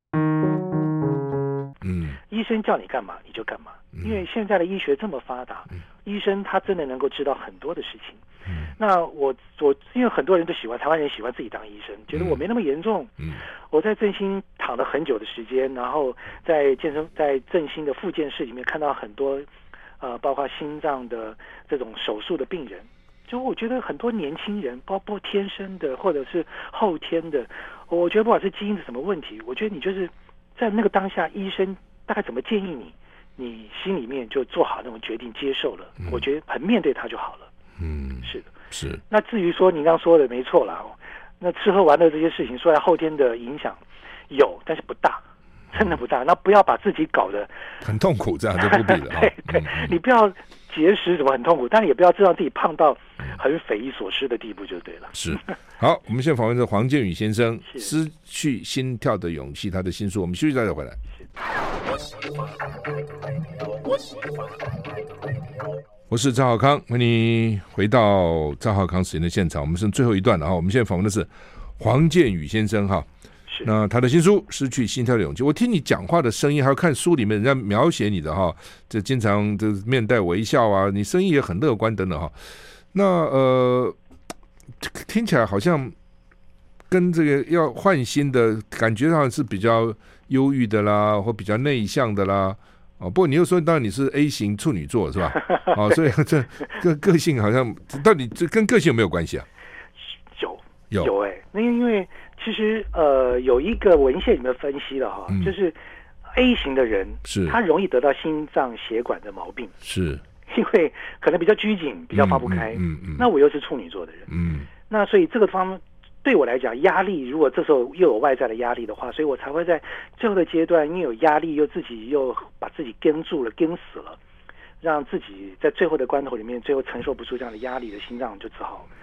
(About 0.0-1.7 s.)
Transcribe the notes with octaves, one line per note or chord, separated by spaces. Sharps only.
D#3
F#3
D#3
C#3
C#3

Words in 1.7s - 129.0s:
嗯，医生叫你干嘛你就干嘛，因为现在的医学这么发达，医生他真的能够知道很多的事情。嗯，那我我因为很多人都喜欢台湾人喜欢自己当医生，觉得我没那么严重。嗯，我在振兴躺了很久的时间，然后在健身在振兴的复健室里面看到很多，呃，包括心脏的这种手术的病人，就我觉得很多年轻人，包括天生的或者是后天的，我觉得不管是基因的什么问题，我觉得你就是在那个当下，医生大概怎么建议你，你心里面就做好那种决定，接受了，我觉得很面对他就好了。嗯，是的，是。那至于说你刚刚说的没错啦，哦，那吃喝玩乐这些事情，说来后天的影响有，但是不大，真的不大。那不要把自己搞得很痛苦，这样就不必了。对 对，你不要节食怎么很痛苦，但是也不要知道自己胖到很匪夷所思的地步就对了。是。好，我们现在访问的黄建宇先生，《失去心跳的勇气》他的新书，我们休息再回来。我是赵浩康，欢迎你回到赵浩康时间的现场。我们剩最后一段了哈，我们现在访问的是黄建宇先生哈。那他的新书《失去心跳的勇气》，我听你讲话的声音，还有看书里面人家描写你的哈，这经常就面带微笑啊，你声音也很乐观等等哈。那呃，听起来好像跟这个要换新的感觉上是比较忧郁的啦，或比较内向的啦。哦，不过你又说，当然你是 A 型处女座是吧？哦，所以这个个性好像到底这跟个性有没有关系啊？有有有哎、欸，那因为其实呃有一个文献里面分析了哈，嗯、就是 A 型的人是他容易得到心脏血管的毛病，是 因为可能比较拘谨，比较放不开。嗯嗯，嗯嗯那我又是处女座的人，嗯，那所以这个方面。对我来讲，压力如果这时候又有外在的压力的话，所以我才会在最后的阶段，因为有压力，又自己又把自己跟住了，跟死了，让自己在最后的关头里面，最后承受不住这样的压力的心脏就只好